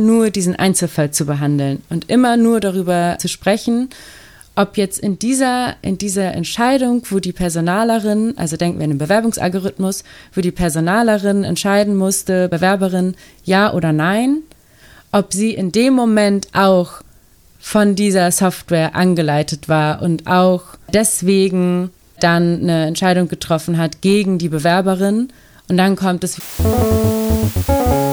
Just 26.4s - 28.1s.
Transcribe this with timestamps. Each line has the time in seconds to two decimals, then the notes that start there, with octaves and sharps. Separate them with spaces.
26.59 E2
26.65 F#2 A3
26.73 B3
26.78 F#2
26.81 A3
26.91 F#2
27.04 G#2
27.30 E2
27.43 G#2
27.56 F#2
27.68 E2 C#4
27.80 B3
27.86 E2
27.91 C#3 C#4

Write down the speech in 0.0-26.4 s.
nur diesen Einzelfall zu behandeln und immer nur darüber zu sprechen, ob jetzt in dieser, in dieser Entscheidung, wo die Personalerin, also denken wir an den Bewerbungsalgorithmus, wo die Personalerin entscheiden musste, Bewerberin ja oder nein, ob sie in dem Moment auch von dieser Software angeleitet war und auch deswegen dann eine Entscheidung getroffen hat gegen die Bewerberin. Und dann kommt es